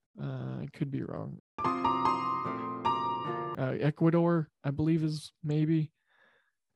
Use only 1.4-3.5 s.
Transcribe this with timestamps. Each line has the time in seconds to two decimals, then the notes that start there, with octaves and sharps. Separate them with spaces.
1.58 D6
1.64 C3 F3 C4 F4 C6 D#6
1.84 A#5 D6
2.05 C6 D#6
2.45 A#2 F3 A3 C4
2.85 A#5 D6
3.25 D3 F3 A#3 F4